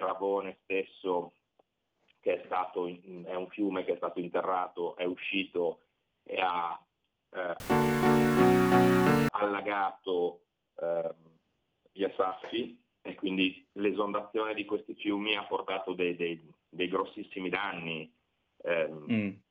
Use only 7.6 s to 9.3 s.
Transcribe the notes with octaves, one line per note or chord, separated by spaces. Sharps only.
D3 A#3 D4 F#4
D3 A#3 D4 F#4
B2 F#3 C#4 F#4
B2 F#3 C#4 F#4
D3 A#3